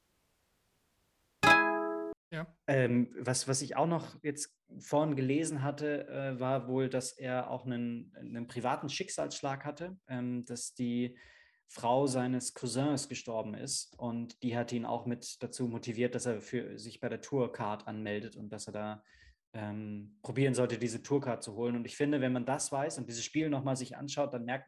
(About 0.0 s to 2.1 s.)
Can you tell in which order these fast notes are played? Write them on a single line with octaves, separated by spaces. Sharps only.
G#4 E4 G#5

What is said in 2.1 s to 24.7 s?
Ja. Ähm, was, was ich auch noch jetzt vorhin gelesen hatte, äh, war wohl, dass er auch einen, einen privaten Schicksalsschlag hatte, ähm, dass die Frau seines Cousins gestorben ist und die hat ihn auch mit dazu motiviert, dass er für sich bei der Tourcard anmeldet und dass er da ähm, probieren sollte, diese Tourcard zu holen. Und ich finde, wenn man das weiß und dieses Spiel nochmal sich anschaut, dann merkt